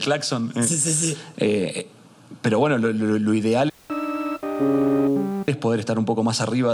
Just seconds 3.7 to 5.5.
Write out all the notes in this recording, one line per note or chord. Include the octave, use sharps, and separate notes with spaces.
D4 D#4 E6
D4 G4 D#5
C#3
G3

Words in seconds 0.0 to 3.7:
claxon. Sí, sí, sí. eh, pero bueno, lo, lo- lo ideal